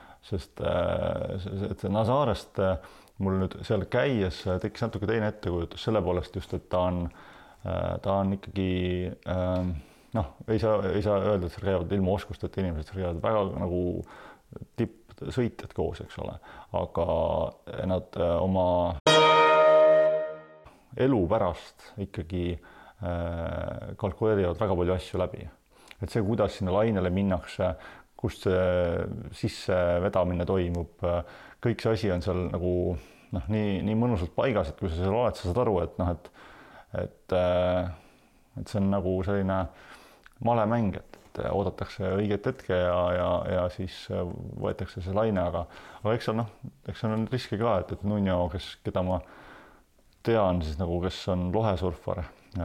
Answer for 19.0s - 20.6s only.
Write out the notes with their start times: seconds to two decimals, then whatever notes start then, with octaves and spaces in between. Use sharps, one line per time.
19.07 D#2 A#4 D#5